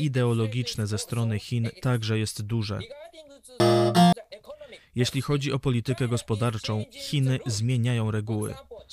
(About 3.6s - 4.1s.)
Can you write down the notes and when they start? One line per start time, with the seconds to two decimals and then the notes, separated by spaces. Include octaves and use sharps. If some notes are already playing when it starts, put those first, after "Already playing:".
Already playing: A#2 G#3 D4
3.95 F3 A#3